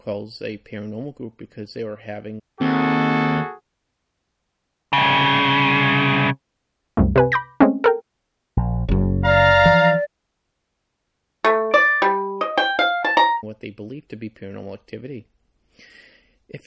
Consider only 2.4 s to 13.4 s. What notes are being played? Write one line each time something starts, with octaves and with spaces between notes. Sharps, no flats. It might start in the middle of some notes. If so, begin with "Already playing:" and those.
D#2 C4 F#4 G#4 A4
C2 C#3
C2 F#2 A3
C3 B4 G#5
B5 D6 G6 A#6
G#3 A3 C4 C#4
A4 A#4 G5
A#1
F#1 F#2 C#3
D5 F5 A#5
E3 F3
A3
D5
G3
D#5
G5
F5
A5
A#5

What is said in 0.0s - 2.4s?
calls a paranormal group because they are having